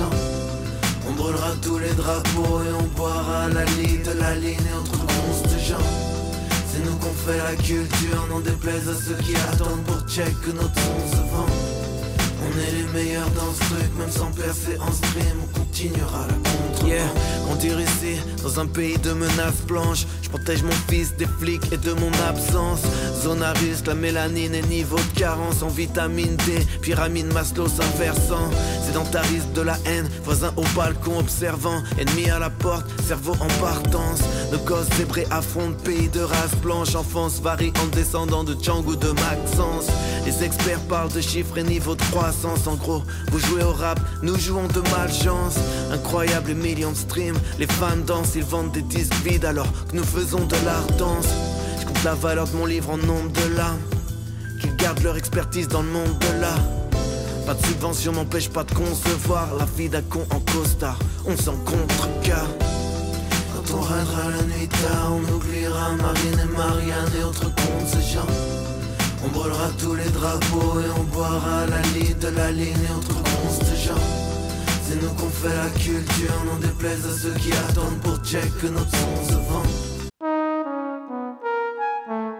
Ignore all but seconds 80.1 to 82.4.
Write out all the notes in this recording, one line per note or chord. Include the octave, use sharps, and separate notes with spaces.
D#4
C#4
B3
A#4
G#5
A3